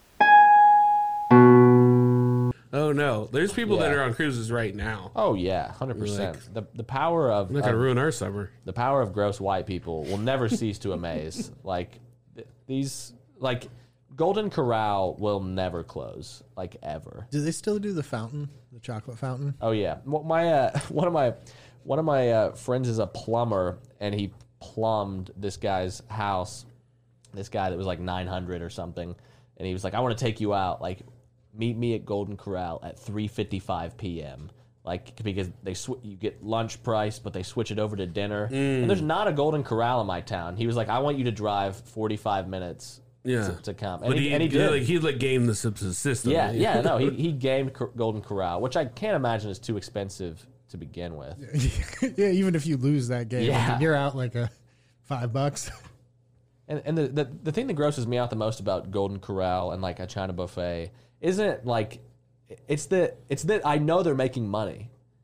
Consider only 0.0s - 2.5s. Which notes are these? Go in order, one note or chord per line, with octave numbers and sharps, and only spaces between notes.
G#5
B2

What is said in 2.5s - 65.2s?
Oh no, there's people that are on cruises right now. oh yeah, hundred percent. The the power of, I'm not going to of- ruin our summer. the power of gross white people will never cease to amaze. Like th- these, like Golden Corral will never close, like ever. do they still do the fountain, the chocolate fountain? Oh yeah, Well, my uh, one of my one of my uh, friends is a plumber, and he plumbed this guy's house. This guy that was like nine hundred or something, and he was like, "I want to take you out. Like, meet me at Golden Corral at three fifty five p.m." Like because they sw- you get lunch price, but they switch it over to dinner. And there's not a Golden Corral in my town. He was like, "I want you to drive forty five minutes Yeah, to, to come," and but he, he, and he did. did. Like, he'd like game the system. Yeah, yeah, no, he he gamed Golden Corral, which I can't imagine is too expensive to begin with. yeah, even if you lose that game, Yeah. you're out like a five bucks. And and the, the the thing that grosses me out the most about Golden Corral and like a China buffet isn't like it's that it's that I know they're making money,